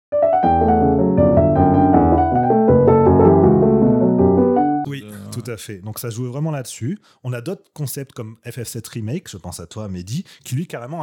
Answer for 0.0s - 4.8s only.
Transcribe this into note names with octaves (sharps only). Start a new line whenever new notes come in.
D5
E5
F#5
E2 G5
A3
F#5
C#3
F#3
G1 D5
G1 E5
F#2 G5
D3 G5
E2 F#5
E4
F#5
B2 F#5
G5
A3
F#1 B4
F#1 A4
F#2 F#4
A4
E3 G4
C#2 F#4
A3
B2
F#3
F#2 G4
B3
D3 F#5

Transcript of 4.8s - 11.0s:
Oui, de- tout à fait. Donc ça joue vraiment là-dessus. On a d'autres concepts comme FF7 Remake, je pense à toi Mehdi, qui lui carrément